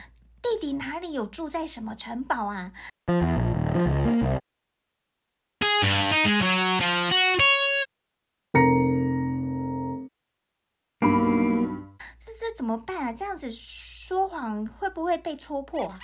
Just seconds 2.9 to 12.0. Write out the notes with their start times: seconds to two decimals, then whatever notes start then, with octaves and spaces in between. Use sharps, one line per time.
3.09 F3
3.22 E2
3.37 A#1
3.55 D#1
3.75 F3
3.86 C#2
4.05 A#3
4.22 C2
5.62 G#4
5.83 G2
6.12 D#4
6.26 G#3
6.42 F#3
6.80 F3
7.11 F#4
7.40 C#5
8.54 F1 A#4 A#5 A#6 C#7
11.02 B1 G2 A#3 B5